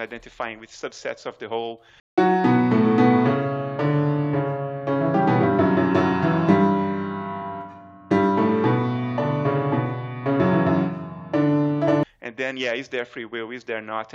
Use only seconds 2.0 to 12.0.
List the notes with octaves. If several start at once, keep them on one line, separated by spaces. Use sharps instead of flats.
F#3 F#4
B2 B3
A2 A3
B2 B3
C#3 C#4
D3 D4
C#3 C#4
C#3 C#4
E3 E4
G3 G4
B2 B3
G2 G3
F#2 F#3
F#2 F#3
F#2 F#3
E3
G2 G3
G2 G3
A2 A3
B2 B3
D3 D4
C#3 C#4
B2 B3
C#3 C#4
F#2 F#3
E3
F#2 F#3
D3 D4
E4
D3 D4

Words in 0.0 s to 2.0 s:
identifying with subsets of the whole,